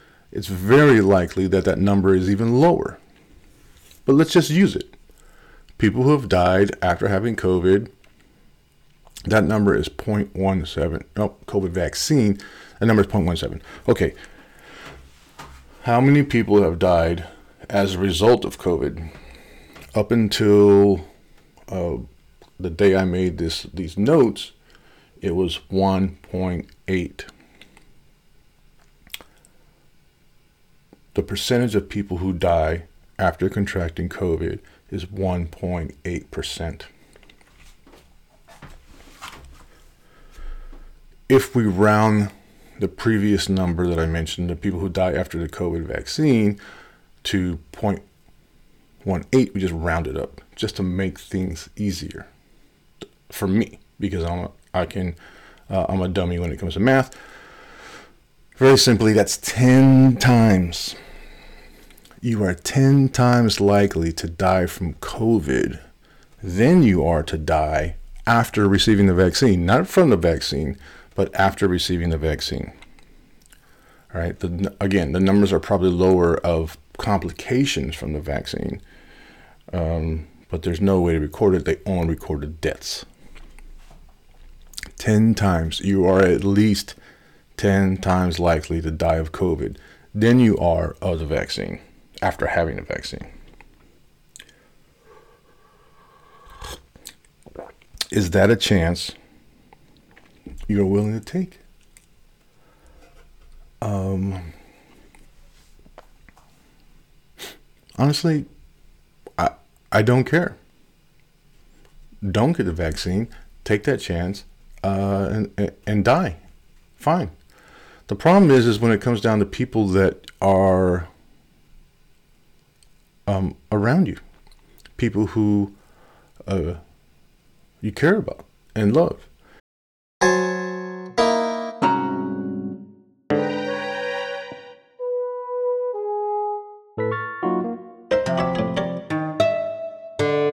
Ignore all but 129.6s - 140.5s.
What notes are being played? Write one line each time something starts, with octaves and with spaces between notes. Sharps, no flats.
F#3 C5 G#5 A5
A#3 D#4 E4
C2 G#2 C#4 F#4 A#5
G#2 D3 B4 G5 A#5
C#5
B4
G#4
A2 A4 B4 B6
C#6 F6 A6
F#3 A#3 D#4 F4 F#4
A#3
D#4 A#4 C5 E5
C3 F3
F#4 C#5 E5 B5 D6
A2 G#4
G4 A#4 C#5 D5
D#3
E5
D3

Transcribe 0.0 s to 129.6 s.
it's very likely that that number is even lower. But let's just use it. People who have died after having COVID, that number is 0.17. Oh, COVID vaccine, that number is 0.17. Okay. How many people have died as a result of COVID? Up until uh, the day I made this these notes, it was 1.8. The percentage of people who die after contracting COVID is 1.8%. If we round the previous number that I mentioned, the people who die after the COVID vaccine, to 0.18, we just round it up just to make things easier for me because I'm a, I can uh, I'm a dummy when it comes to math. Very simply, that's 10 times. You are 10 times likely to die from COVID than you are to die after receiving the vaccine. Not from the vaccine, but after receiving the vaccine. All right. The, again, the numbers are probably lower of complications from the vaccine, um, but there's no way to record it. They only recorded deaths. 10 times. You are at least 10 times likely to die of COVID than you are of the vaccine after having the vaccine. Is that a chance you're willing to take? Um, honestly, I I don't care. Don't get the vaccine. Take that chance uh, and and die. Fine. The problem is, is when it comes down to people that are um, around you, people who uh, you care about and love,